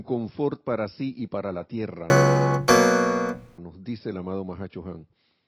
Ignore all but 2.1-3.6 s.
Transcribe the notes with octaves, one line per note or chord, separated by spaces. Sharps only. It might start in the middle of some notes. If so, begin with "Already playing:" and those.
Already playing: C#2 C#3 F#3 B3
B2 F#3 A#3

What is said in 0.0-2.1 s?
confort para sí y para la tierra,